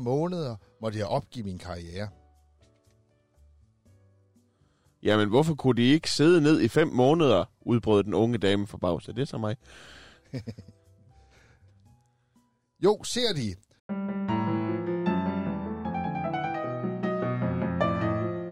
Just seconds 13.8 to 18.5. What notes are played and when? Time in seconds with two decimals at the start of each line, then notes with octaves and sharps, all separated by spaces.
13.89 G3
14.08 G3
14.28 A2 A#5
14.47 E3
14.68 F3
14.87 F3
15.06 F#2 A5
15.26 G3
15.46 E2
15.66 A3
15.85 F2 G#5
15.94 G5
16.04 D3 G#5
16.15 G5
16.24 E3 E5
16.33 F#5
16.44 E3 G5
16.54 D#5
16.64 B2
16.83 F#3
17.03 F#3 D#5
17.22 B2
17.42 F2
17.62 F2
17.81 A2 D5
18.00 A2 D#5
18.21 F3